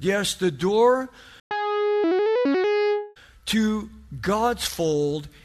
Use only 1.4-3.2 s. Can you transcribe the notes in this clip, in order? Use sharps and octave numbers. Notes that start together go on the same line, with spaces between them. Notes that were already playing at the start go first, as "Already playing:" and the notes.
G#4
E4
F#4
G#4
A4
B4
C#4
F#4
G#4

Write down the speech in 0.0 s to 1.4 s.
Yes, the door